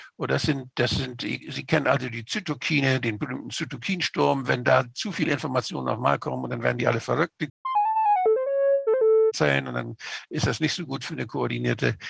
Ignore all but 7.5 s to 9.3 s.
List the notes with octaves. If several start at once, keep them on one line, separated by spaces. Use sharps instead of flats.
C6
G#5
A5
A5
G#5
F#5
A4
C5
C#5
A4
C5
A4